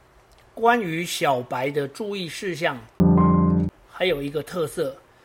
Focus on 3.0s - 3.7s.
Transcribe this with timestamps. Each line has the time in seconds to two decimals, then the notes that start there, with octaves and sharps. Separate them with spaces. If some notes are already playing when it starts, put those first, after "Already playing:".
Already playing: F2 D3 G3 D4
3.17 C6